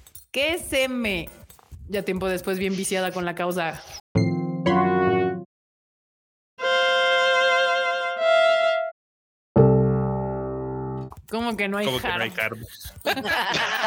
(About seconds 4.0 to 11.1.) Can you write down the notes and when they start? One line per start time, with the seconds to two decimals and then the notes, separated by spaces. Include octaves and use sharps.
4.15 A2 D#3 F3 C4 C7
4.66 F#2 F#3 F4 F#4 C#5 B5 C6
5.07 A2
6.61 C5 F5
8.19 E5 F5
9.56 C2 A4